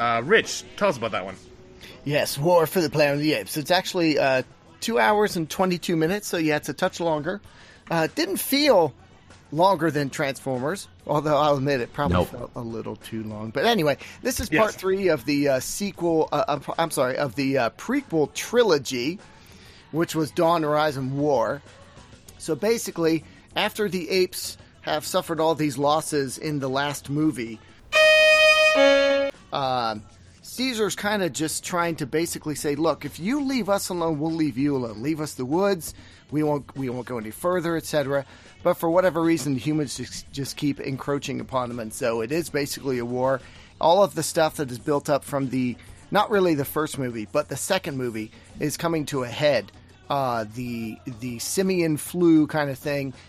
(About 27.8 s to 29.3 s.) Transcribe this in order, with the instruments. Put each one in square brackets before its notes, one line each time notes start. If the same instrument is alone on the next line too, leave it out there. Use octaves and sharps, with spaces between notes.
[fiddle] D#5
C#4